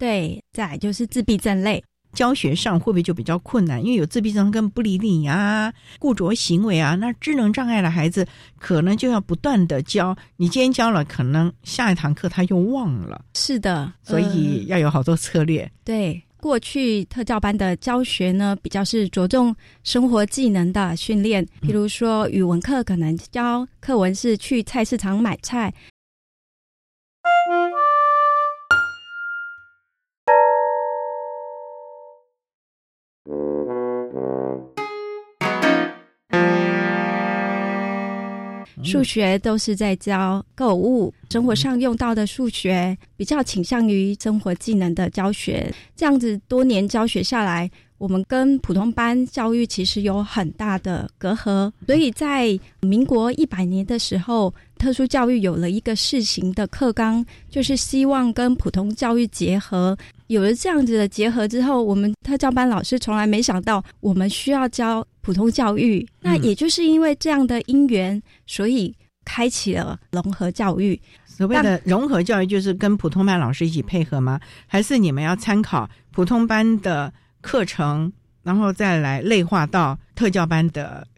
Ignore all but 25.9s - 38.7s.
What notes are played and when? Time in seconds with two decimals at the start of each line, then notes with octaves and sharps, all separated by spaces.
27.25 F5
27.49 F4
27.74 D5
28.71 F6
30.28 B4 D5 A5 A#5 G#6 A#6
33.27 D2
33.66 B2
34.11 C2
34.77 G#4
35.41 F#3 G#3 B3
35.62 F3 A#3 B3 C#4 D#4
36.33 F3 G3 A#3